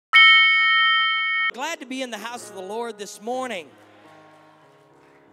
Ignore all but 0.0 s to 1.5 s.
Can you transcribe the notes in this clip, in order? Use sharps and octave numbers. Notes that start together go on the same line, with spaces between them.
E6 A#6 C#7 G7